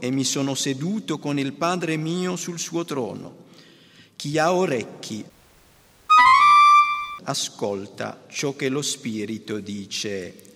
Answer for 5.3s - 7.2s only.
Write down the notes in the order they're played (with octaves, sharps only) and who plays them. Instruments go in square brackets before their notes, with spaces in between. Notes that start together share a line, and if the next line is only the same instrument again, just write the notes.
[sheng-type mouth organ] D#6
B5
C6
C#6
D6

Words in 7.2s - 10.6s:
ascolta ciò che lo Spirito dice